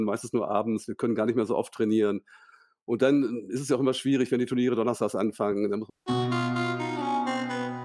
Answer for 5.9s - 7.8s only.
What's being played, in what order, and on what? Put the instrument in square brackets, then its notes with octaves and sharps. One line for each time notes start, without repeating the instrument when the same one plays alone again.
[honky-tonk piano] B2 [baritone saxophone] F#4
[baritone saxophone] F4
F4
D#4
D4
C#4
C4
B3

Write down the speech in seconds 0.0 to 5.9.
Meistens nur abends. Wir können gar nicht mehr so oft trainieren. Und dann ist es ja auch immer schwierig, wenn die Turniere donnerstags anfangen, dann muss